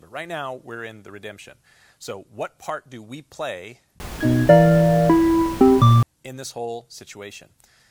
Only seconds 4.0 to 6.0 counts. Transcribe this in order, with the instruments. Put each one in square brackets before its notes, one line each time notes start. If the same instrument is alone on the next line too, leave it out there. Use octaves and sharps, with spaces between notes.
[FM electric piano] B2 D#4 G#6
[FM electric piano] E3 A#4 F5 [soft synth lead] D5
[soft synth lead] E4 [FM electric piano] B5
[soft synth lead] C4 [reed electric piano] G4
[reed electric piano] A#2 [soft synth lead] D6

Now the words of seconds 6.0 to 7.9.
in this whole situation?